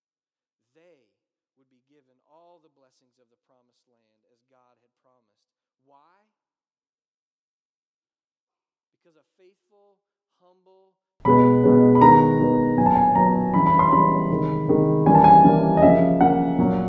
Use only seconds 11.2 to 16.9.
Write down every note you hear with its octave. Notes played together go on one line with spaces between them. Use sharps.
B2 G#3 B3 B5
B2 G#3 B3
B5
D#3 G#3 B3 A#5
D#3 G#3 B3
A#2 F#3 B3 G#5
A5
G#5
A#2 F#3 B3 A#5
C#3 E3 G3 B5
B5
C6
C#3 E3 G3 B5
C3 D#3 G#3
C3 D#3 G#3
C#3 E3 G3 A#3 G#5
A5
G#5
C#3 E3 G3 A#3
D#5
C#3 F3 A#3 E5
C#3 F3 A#3 F#5
A#2 F#3 A#3